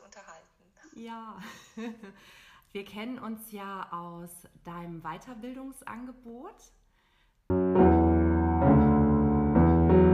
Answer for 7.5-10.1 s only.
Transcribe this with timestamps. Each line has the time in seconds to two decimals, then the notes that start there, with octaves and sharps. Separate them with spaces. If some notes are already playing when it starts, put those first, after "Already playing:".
Already playing: F#2 F#3
7.75 F#3
7.79 E2 E3
8.61 C#3
8.66 D2 D3
9.55 E2 E3
9.89 F#3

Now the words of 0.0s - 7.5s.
unterhalten. Ja, wir kennen uns ja aus deinem Weiterbildungsangebot